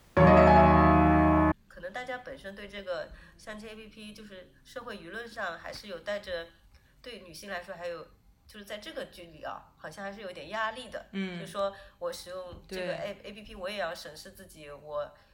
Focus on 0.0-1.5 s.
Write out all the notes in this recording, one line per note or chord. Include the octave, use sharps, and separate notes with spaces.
D#2 D#3 F#3 C#5
D#5
E5
G#5
E5